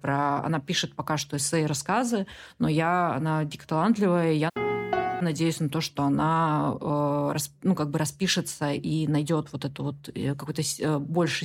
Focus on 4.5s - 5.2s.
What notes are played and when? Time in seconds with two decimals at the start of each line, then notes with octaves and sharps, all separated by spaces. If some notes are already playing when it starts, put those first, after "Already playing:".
4.56 A#2 F#3 G#4
4.93 F#4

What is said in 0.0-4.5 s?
про... Она пишет пока что эссе и рассказы, но я, она дико талантливая, я